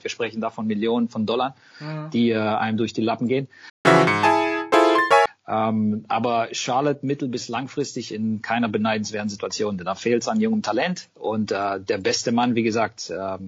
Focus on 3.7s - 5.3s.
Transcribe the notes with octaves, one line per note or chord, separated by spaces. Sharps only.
C#3 E3 F3 F#4 E5
G#2 C#7
E4 G#4 G#5 A5
E4 F4 G#4 A4 C5
C6 A6
A#4 C#5 E5 G#5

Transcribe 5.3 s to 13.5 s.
Ähm, aber Charlotte mittel- bis langfristig in keiner beneidenswerten Situation. Denn da fehlt es an jungem Talent und äh, der beste Mann, wie gesagt, äh,